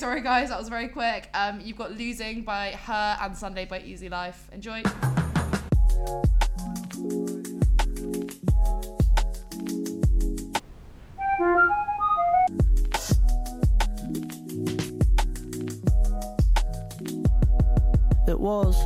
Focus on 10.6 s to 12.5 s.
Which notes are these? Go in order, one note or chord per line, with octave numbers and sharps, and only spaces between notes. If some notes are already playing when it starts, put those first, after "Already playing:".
G5
F4
F6
G#5
G#5
D#6
F5
F#5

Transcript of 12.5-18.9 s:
It was